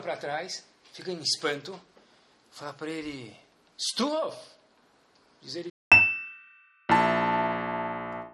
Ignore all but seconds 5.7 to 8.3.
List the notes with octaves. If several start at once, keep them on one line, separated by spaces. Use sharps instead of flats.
E7
A#1 E4 A5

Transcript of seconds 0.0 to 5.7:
para trás, fica em espanto, Fala para ele, Stuhof! Diz ele,